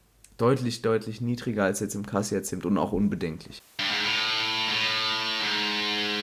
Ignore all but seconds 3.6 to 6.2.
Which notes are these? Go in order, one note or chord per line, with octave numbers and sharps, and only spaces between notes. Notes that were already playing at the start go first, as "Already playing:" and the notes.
G2
G#2
A2
G#2
A2
G#2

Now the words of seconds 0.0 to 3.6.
deutlich, deutlich niedriger als jetzt im Cassia-Zimt und auch unbedenklich.